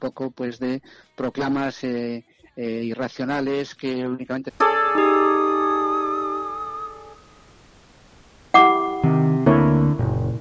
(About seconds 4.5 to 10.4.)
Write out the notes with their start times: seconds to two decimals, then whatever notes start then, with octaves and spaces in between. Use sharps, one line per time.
4.60 G#4 A4 D5
4.95 D#4 G4 D#6
8.54 E4 G4 F#5 D6
9.04 C3 D#3
9.46 D2 D3 A#3 C4 E4 A#4 C#5
9.99 F#1 A#2